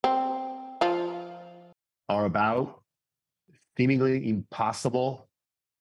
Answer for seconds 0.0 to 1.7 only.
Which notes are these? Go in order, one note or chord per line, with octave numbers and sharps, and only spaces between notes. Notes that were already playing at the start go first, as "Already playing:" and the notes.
C4
F3 F4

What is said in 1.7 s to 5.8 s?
are about seemingly impossible